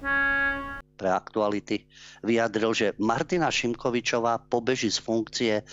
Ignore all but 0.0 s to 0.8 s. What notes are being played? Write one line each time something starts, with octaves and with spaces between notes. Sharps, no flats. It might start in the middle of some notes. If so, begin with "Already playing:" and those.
C#4